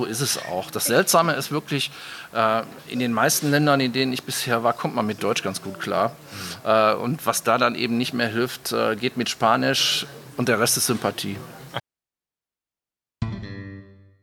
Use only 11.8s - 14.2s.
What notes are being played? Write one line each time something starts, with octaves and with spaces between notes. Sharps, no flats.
A2
G3
G2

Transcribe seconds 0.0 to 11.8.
ist es auch. Das Seltsame ist wirklich, äh, in den meisten Ländern, in denen ich bisher war, kommt man mit Deutsch ganz gut klar. Mhm. Äh, und was da dann eben nicht mehr hilft, äh, geht mit Spanisch und der Rest ist Sympathie. Ach,